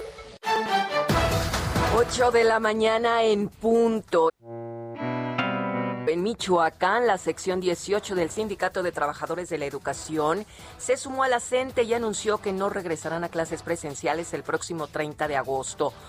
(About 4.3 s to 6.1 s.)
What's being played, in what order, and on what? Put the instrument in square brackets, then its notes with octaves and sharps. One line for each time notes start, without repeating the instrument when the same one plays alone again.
[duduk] A#2
[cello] B2 E4 [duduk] D4
[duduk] G3 [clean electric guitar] B3 C4 F5
[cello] B2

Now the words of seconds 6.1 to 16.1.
En Michoacán, la sección 18 del Sindicato de Trabajadores de la Educación se sumó a la y anunció que no regresarán a clases presenciales el próximo 30 de agosto,